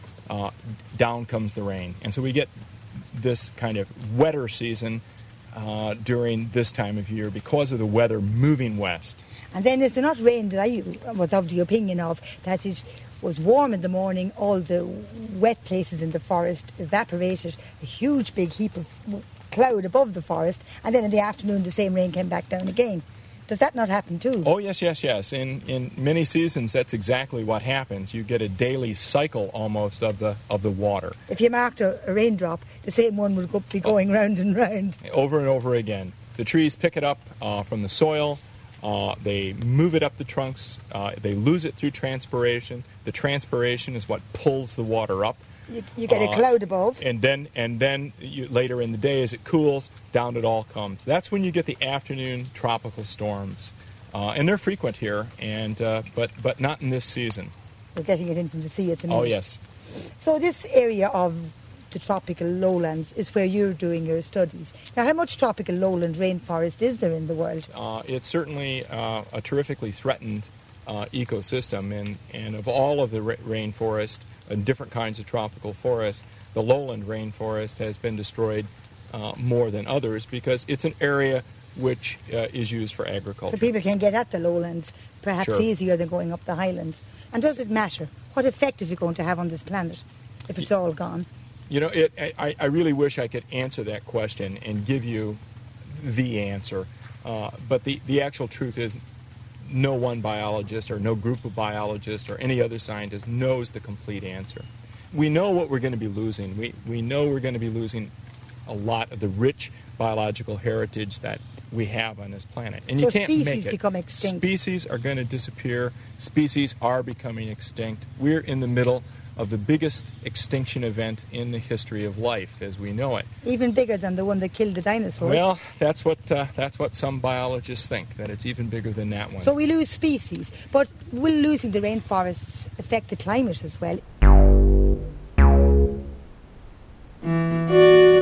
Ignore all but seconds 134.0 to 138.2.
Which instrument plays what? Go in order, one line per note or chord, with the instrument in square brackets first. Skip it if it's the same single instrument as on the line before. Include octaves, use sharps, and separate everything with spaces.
[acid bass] G1
C#2
[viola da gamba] E3
F#4 D5